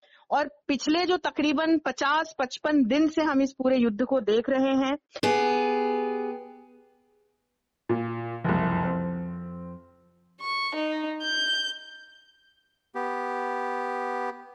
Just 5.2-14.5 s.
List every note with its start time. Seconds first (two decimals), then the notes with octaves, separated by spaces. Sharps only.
5.23 B3 G4 G#4
7.89 A#2
8.44 F#1 C2 F2 F3
8.84 C4
10.41 C#6
10.75 D#4
11.22 G6
12.95 B3 G4